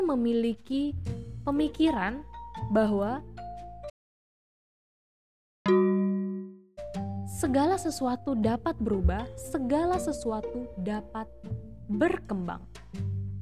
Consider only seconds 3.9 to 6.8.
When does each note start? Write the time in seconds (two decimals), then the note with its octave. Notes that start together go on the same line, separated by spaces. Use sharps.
5.66 G3 F#4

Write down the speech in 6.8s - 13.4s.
segala sesuatu dapat berubah, segala sesuatu dapat berkembang.